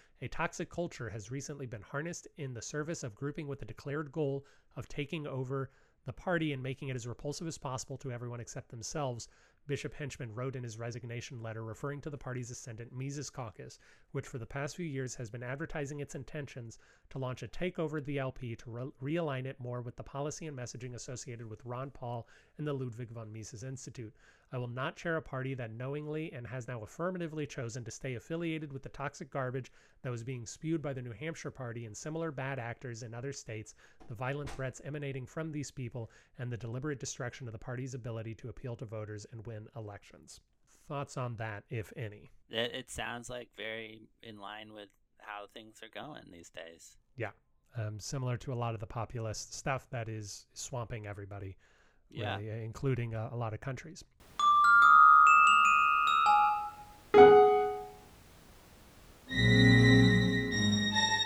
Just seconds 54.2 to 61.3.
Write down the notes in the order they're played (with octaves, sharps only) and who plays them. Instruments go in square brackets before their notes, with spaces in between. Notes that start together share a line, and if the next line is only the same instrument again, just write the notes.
[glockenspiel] D6
F6
D#6
E7
F7
D#7
E6
G#5
[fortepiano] G#4 F#5
[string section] A#1 F#3 G#3 C4 A#6 B6
G#2 A#6
A5 A#6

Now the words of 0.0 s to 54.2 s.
A toxic culture has recently been harnessed in the service of grouping with the declared goal of taking over the party and making it as repulsive as possible to everyone except themselves. Bishop Henchman wrote in his resignation letter referring to the party's ascendant Mises Caucus, which for the past few years has been advertising its intentions to launch a takeover of the LP to re realign it more with the policy and messaging associated with Ron Paul and the Ludwig von Mises Institute. I will not chair a party that knowingly and has now affirmatively chosen to stay affiliated with the toxic garbage that was being spewed by the New Hampshire Party and similar bad actors in other states, the violent threats emanating from these people, and the deliberate destruction of the party's ability to appeal to voters and win elections. Thoughts on that, if any? It, sounds like very in line with how things are going these days. Yeah. Um, similar to a lot of the populist stuff that is swamping everybody, Yeah. really, uh, including uh, a lot of countries.